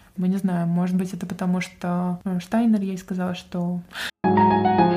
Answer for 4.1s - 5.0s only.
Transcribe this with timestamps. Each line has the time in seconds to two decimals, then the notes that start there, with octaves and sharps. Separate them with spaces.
4.24 G#2 F#3 G#5
4.37 A#5
4.51 G#5
4.65 F#5
4.78 F3 G#5